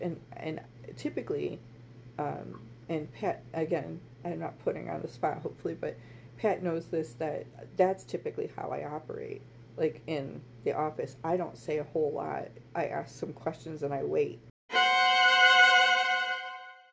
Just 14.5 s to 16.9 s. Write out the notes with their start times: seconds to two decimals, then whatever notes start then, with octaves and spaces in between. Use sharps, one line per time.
14.71 C5 F#5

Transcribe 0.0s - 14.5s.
And and typically um, and pat again i'm not putting on the spot hopefully but pat knows this that that's typically how i operate. Like in the office i don't say a whole lot. I ask some questions and i wait.